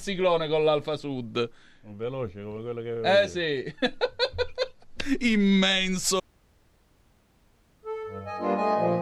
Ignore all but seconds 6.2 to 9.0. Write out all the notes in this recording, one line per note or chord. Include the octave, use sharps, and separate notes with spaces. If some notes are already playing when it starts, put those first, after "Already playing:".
A4
G2
D#5 G#5
G3 A#3 B3 D4 F4
A3 D#5 G#5
A#2 F3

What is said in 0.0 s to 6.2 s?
siglone con l'Alfa Sud. Veloce come quello che Eh sì. Immenso,